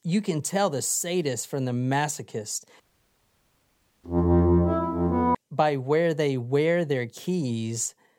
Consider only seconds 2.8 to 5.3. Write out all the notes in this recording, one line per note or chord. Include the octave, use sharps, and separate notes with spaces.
F2
F2
F2
E4
F2
B3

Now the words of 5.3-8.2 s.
by where they wear their keys.